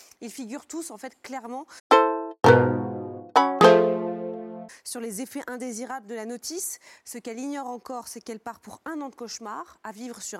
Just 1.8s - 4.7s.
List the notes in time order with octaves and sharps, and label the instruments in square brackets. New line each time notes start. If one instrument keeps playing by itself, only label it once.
[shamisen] E4 A4 C5
[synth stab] G#2 B2 [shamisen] F3 A#4 B4
[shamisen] F#3 C#4 B5
[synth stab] F3 A3 [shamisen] G#4 C5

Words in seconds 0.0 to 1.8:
Ils figurent tous en fait clairement